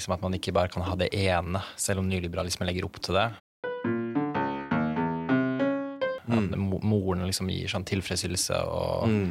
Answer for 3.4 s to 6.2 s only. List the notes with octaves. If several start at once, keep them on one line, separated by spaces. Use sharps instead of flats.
B4
A#2
D3
C#2
D#2
E2
C3
C#4
C5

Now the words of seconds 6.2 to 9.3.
At moren liksom gir sånn tilfredsstillelse og